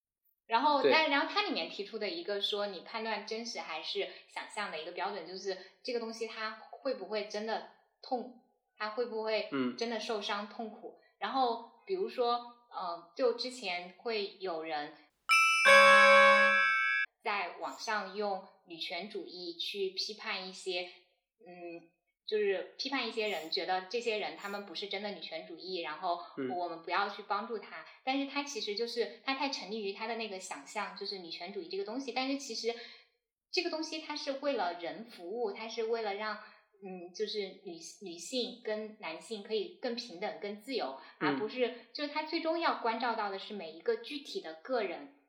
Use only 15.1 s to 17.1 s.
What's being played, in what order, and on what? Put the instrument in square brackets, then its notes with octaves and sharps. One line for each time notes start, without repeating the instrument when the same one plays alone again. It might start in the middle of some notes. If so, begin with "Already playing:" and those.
[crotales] E6 D7 E7
[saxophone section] G#3 C#5 [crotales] G6 G#6 C#7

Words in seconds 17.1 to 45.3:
在网上用女权主义去批判一些，嗯。就是批判一些人，觉得这些人他们不是真的女权主义，然后嗯我们不要去帮助他。但是他其实就是他太沉溺于他的那个想象，就是女权主义这个东西。但是其实这个东西它是为了人服务，它是为了让嗯，就是女女性跟男性可以更平等、更自由，而嗯不是就是他最终要关照到的是每一个具体的个人。